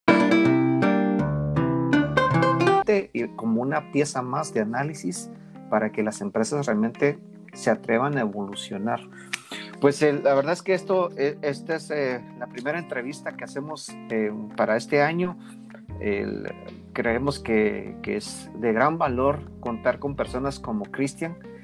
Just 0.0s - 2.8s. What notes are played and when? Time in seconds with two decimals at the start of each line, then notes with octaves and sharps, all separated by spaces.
0.08 G3 A#3 D4 E4
0.20 D4
0.31 E4
0.45 C3
0.82 G3 A#3 D4
1.19 D2
1.56 C3 E3
1.93 D2 D4
2.17 C5
2.31 C3 E3
2.42 C5
2.61 F4
2.67 G4